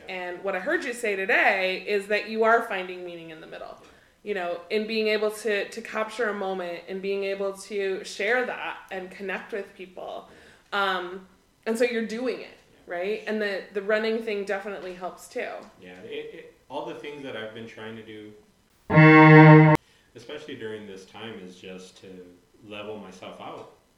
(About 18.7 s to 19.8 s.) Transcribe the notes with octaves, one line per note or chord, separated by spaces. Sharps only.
D#3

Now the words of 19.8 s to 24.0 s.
especially during this time, is just to level myself out.